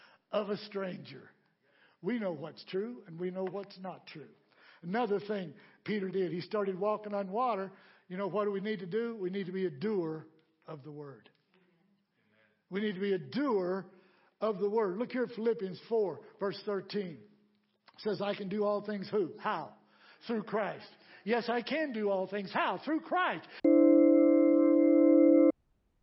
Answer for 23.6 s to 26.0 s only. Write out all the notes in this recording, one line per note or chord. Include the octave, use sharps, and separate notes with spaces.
D4 E4 C5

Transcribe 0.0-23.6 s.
of a stranger. We know what's true and we know what's not true. Another thing Peter did, he started walking on water. You know what do we need to do? We need to be a doer of the word. We need to be a doer of the word. Look here at Philippians 4, verse 13 says, I can do all things who? How? Through Christ. Yes, I can do all things. How? Through Christ.